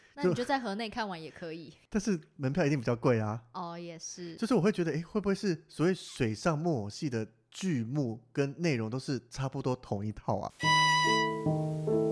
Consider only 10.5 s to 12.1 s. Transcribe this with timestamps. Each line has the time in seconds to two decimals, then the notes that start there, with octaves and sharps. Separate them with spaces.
10.63 D#3 B5
11.04 A3 E4
11.46 D#3
11.87 A3
11.92 E4